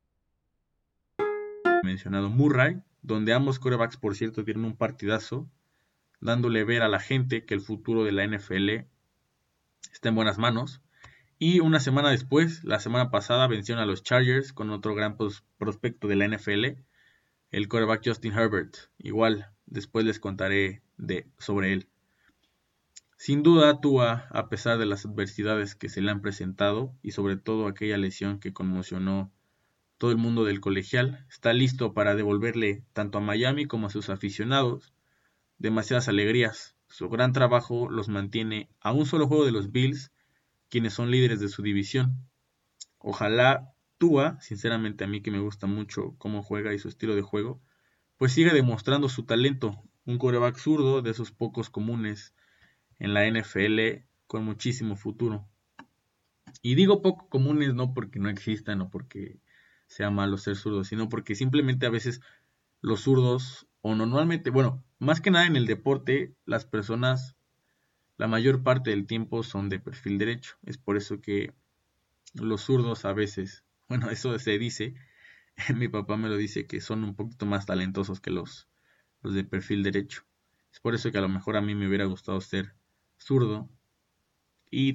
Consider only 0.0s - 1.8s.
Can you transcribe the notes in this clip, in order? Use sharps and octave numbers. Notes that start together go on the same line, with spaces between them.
G#4
F4